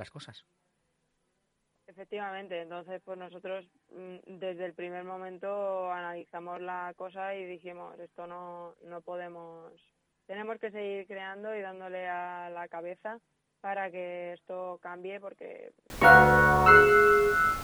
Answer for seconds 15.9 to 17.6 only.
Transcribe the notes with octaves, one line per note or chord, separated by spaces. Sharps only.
D2 B4 F5 F#5 A#5 C#6
G#4 C#6 E6 F#6 C7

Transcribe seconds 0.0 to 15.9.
las cosas. Efectivamente, entonces pues nosotros mm, desde el primer momento analizamos la cosa y dijimos esto no, no podemos, tenemos que seguir creando y dándole a la cabeza para que esto cambie porque